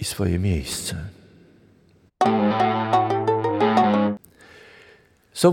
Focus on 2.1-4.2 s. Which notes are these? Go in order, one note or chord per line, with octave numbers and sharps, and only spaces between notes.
F#4
A2 G4
G#2
A2
F#4
F#4
G4
A4
G#2 A#4
A2 G#4
F#4
G#2
C#4